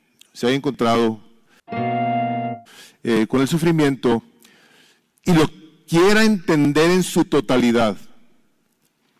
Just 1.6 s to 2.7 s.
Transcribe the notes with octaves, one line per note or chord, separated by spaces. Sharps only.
B2 A#3 F5